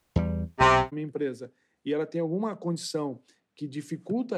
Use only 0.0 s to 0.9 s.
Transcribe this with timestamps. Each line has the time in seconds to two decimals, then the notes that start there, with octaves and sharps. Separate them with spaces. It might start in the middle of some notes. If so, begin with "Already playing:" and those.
0.16 E2 G3
0.60 B1 C3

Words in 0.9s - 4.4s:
minha empresa e ela tem alguma condição que dificulta